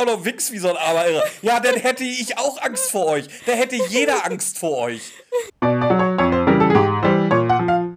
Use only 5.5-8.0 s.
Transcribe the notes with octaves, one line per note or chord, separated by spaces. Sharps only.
B2 D5
D5
F#3
C#5
F2 C#5
C5
C#3 E3 G3 A#4
A4
G#4
G#2 G4
E3 G3 C5
A#2 C#5
F#5
F3
F5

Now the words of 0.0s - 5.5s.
auch noch wichst wie so ein armer Irrer, ja, dann hätte ich auch Angst vor euch. Da hätte jeder Angst vor euch.